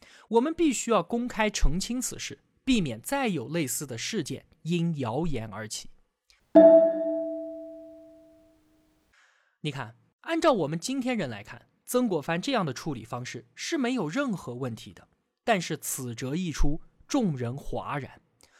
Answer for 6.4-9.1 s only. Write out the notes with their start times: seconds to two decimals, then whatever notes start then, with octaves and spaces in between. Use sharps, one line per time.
6.55 D#4 E5